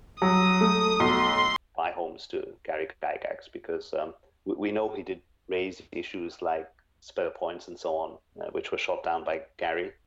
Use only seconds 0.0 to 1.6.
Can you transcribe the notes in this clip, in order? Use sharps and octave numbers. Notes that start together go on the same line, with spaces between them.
F#3 D#6
A3
B1 C6